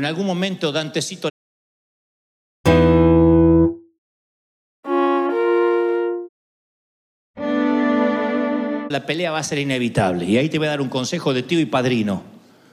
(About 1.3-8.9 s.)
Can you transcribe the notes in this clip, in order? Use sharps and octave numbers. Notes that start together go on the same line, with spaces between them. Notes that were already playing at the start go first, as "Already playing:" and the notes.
E2 E3 D#4
C#4 F4
A#4
A3 B3 D4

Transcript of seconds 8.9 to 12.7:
la pelea va a ser inevitable. Y ahí te voy a dar un consejo de tío y padrino.